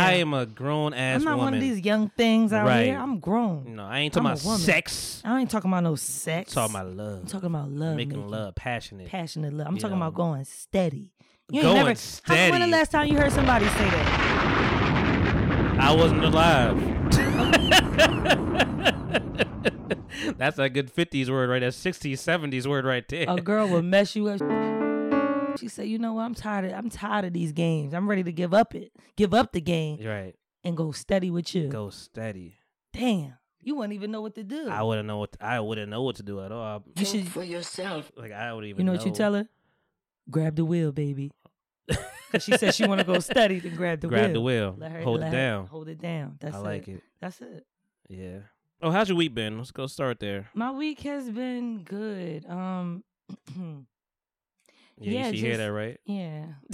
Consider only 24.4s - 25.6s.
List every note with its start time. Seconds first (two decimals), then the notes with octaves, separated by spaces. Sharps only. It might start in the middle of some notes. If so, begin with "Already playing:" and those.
Already playing: D3 C4
24.50 A3
24.81 D4
25.11 C#4 D4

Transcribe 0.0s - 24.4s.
I am a grown ass I'm not woman. one of these young things out Right. here. I'm grown. No, I ain't talking about sex. I ain't talking about no sex. I'm talking about love. I'm talking about love. making Nikki. love passionate. passionate love. I'm You talking know. about going steady. You Going never, How, steady. when the last time you heard somebody say that? I wasn't alive. That's a good 50s word right there. 60s, 70s word right there. A girl will mess you up.